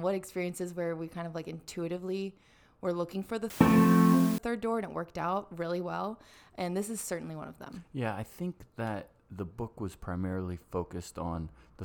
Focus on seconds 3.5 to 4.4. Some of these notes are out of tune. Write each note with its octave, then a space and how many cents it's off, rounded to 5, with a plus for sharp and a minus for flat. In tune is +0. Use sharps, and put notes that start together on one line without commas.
F3 +0 A3 +0 C4 +0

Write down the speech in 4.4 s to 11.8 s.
third door and it worked out really well, and this is certainly one of them. Yeah, I think that the book was primarily focused on the